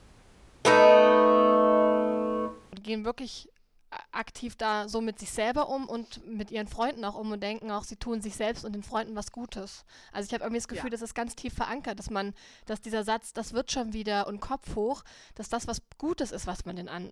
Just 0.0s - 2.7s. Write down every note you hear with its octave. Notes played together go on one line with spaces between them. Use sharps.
A3 B3 D#4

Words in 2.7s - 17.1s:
gehen wirklich aktiv da so mit sich selber um und mit ihren Freunden auch um und denken auch, sie tun sich selbst und den Freunden was Gutes. Also ich habe irgendwie das Gefühl, ja. das ist ganz tief verankert, dass man, dass dieser Satz, das wird schon wieder und Kopf hoch, dass das was Gutes ist, was man den an,